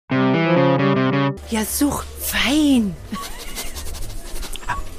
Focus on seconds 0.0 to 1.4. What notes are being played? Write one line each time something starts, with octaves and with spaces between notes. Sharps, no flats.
C3 G3
E3
F3
C#3
C#3 G3
C3
C#3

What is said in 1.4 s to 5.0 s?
Ja, such. Fein.